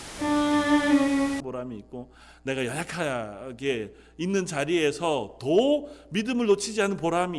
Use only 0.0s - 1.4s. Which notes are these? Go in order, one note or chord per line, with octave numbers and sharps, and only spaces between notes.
D4
C#4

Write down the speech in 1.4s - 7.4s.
보람이 있고 내가 연약하게 있는 자리에서 도 믿음을 놓치지 않은 보람이